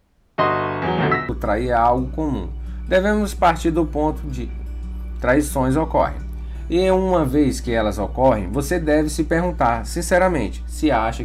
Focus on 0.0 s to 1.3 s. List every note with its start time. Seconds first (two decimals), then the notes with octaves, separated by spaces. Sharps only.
0.38 G1 F#4 D#5 C6
0.82 E2 F#3
0.98 A#1 B2 D3
1.11 E6 A#6 B6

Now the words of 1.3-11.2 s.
ou trair é algo comum. Devemos partir do ponto de traições ocorrem. E uma vez que elas ocorrem, você deve se perguntar sinceramente se acha